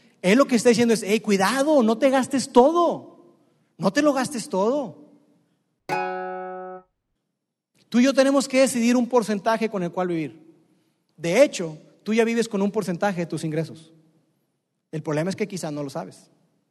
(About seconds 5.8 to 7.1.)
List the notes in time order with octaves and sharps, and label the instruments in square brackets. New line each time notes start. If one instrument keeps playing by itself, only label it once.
[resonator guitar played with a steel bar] F#3 G#5